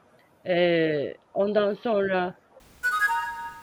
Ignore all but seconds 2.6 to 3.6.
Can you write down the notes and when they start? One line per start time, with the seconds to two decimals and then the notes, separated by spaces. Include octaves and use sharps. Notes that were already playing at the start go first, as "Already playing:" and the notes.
2.83 F#6
2.92 D#6
3.00 G#6
3.09 A#5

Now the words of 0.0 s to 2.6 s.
Ee, ondan sonra